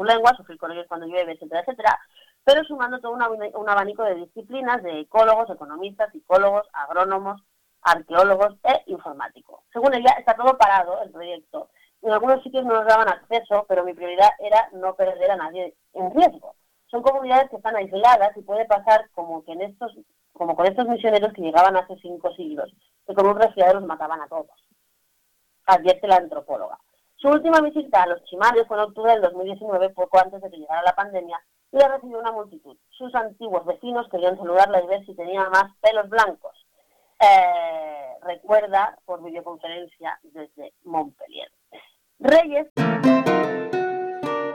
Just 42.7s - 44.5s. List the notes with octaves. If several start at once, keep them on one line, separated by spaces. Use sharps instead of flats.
E3 A3 A#3 C#4 A#4
C4 C5 E5
F#3 D#4 F4 A#4
A4
F#4
D4 A#4